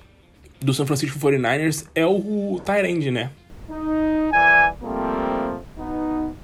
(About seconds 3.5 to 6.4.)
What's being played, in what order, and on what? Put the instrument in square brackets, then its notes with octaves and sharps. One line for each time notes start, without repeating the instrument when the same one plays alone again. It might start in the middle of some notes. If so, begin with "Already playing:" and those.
[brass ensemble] D#4
C2 E3 D5 G#5
F3 G3 A3 A#3 C4
B2 B3 D#4